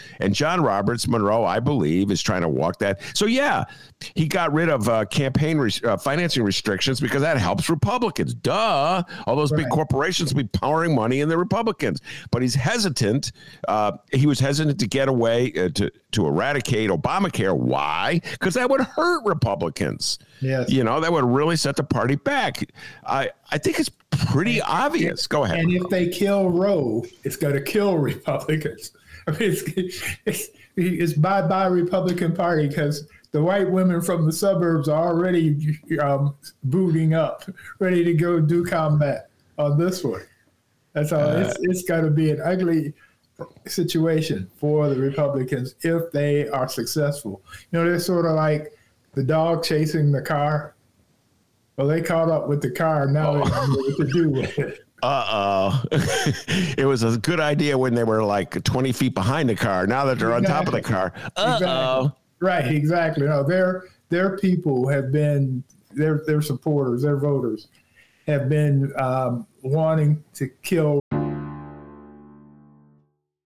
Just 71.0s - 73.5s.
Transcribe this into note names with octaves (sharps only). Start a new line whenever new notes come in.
D2 D4 F4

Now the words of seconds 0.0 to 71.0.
And John Roberts Monroe, I believe, is trying to walk that. So, yeah, he got rid of uh, campaign re- uh, financing restrictions because that helps Republicans. Duh. All those right. big corporations will be powering money in the Republicans. But he's hesitant. Uh, he was hesitant to get away uh, to, to eradicate Obamacare. Why? Because that would hurt Republicans. Yes. You know, that would really set the party back. I, I think it's pretty obvious. Go ahead. And if they kill Roe, it's going to kill Republicans. I mean, it's, it's, it's bye bye Republican Party because the white women from the suburbs are already um, booting up, ready to go do combat on this one. That's all. Uh, it's it's got to be an ugly situation for the Republicans if they are successful. You know, they're sort of like the dog chasing the car. Well, they caught up with the car. Now oh. they don't know what to do with it. Uh oh. it was a good idea when they were like 20 feet behind the car. Now that they're exactly. on top of the car. Uh oh. Exactly. Right, exactly. No, their their people have been their their supporters, their voters have been um, wanting to kill